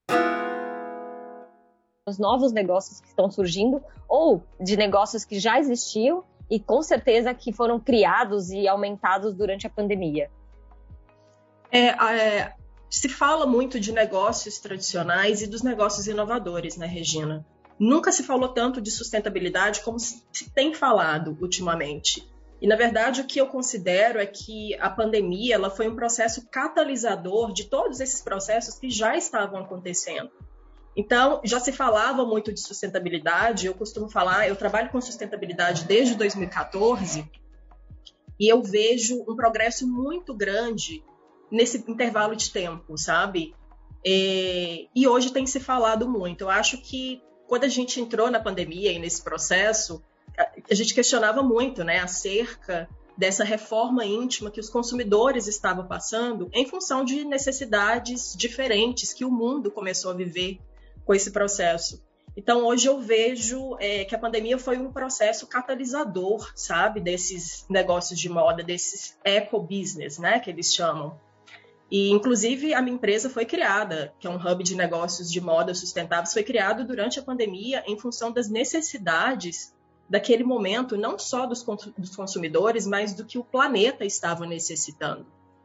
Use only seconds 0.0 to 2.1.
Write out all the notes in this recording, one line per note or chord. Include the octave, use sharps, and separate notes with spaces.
F#3 G#3 A3 B3 E4 F4